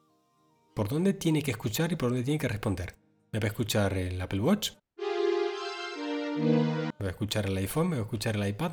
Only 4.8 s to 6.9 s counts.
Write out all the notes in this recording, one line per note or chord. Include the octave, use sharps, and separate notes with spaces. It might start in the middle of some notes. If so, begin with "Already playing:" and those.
F4 G4 G#4
F5 C6 E6 G6
D4 A#4
D#3 A#3 B4